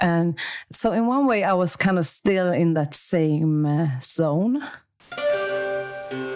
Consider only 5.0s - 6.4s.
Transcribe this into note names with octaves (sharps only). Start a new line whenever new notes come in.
F5
D4 D5
F5
G4 G5
C3 A3
C3 A3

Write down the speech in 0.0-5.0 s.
And so, in one way, I was kind of still in that same uh, zone,